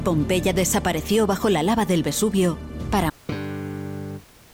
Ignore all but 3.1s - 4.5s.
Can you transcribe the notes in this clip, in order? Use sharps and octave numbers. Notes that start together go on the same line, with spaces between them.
G2 D3